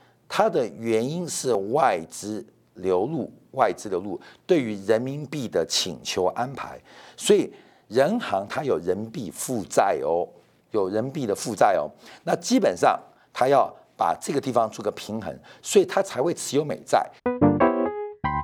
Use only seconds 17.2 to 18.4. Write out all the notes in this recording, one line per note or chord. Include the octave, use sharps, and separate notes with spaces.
B3 B4
G2 D3 G3 A#3 D4 F4
B3 E4 G4 C5 C#5
G#4
D2 G5 B5 C6